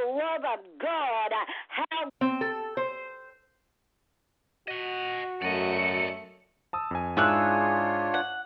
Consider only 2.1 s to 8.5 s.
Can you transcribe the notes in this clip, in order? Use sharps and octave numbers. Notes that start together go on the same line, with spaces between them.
C4
A4
C5
F#4 D#5 F#5
F#2 A3 D5 D#5 C#7
A5 D#6 E6
F2 G#5
G#2 D4 E4 F4 G#4 C#5 E6 F#6
F#5